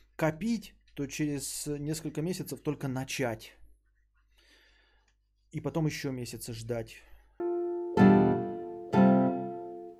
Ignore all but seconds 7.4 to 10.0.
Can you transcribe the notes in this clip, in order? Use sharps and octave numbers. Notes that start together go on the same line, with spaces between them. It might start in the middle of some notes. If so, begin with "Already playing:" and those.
Already playing: F4 A4
E2 B2 G3 D4 F4 A4
C3 G3 C4 F4 A4